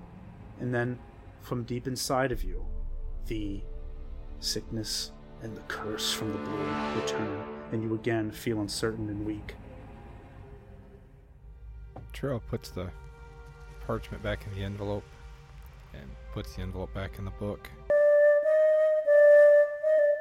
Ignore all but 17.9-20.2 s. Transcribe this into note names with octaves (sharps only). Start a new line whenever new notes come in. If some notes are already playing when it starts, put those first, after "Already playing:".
Already playing: D5
D#5
D5
D#5
D5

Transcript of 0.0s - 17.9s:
And then, from deep inside of you, the sickness and the curse from the blue return, and you again feel uncertain and weak. Terrell puts the parchment back in the envelope puts the envelope back in the book,